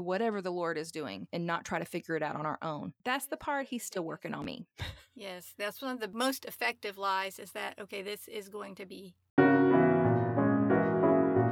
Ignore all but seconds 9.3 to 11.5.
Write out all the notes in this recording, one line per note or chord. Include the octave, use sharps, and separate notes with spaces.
C#3 F#4 A#4
E3 B3
A#2
G#3 C#4
E3 F#4 A#4
A#3 C#4 E4 G#4
A#2 F#4